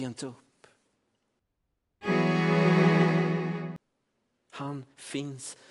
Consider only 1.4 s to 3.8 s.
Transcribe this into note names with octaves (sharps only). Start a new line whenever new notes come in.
E3 F#3 G3 B3 F#4 G#4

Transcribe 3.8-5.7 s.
Han finns